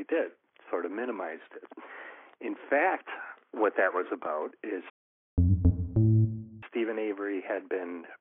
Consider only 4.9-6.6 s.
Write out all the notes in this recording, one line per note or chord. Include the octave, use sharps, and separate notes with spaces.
F2
G2
F2
A2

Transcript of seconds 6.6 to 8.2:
Steven Avery had been